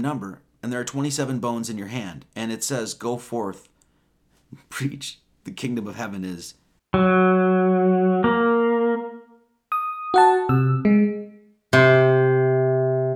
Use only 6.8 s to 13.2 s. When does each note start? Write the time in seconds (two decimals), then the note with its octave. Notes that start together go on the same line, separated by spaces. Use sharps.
6.94 F#3
8.24 A#3
9.72 D#6
10.14 F#4 F#5 A5
10.49 C3 E6
10.85 G#3
11.73 C3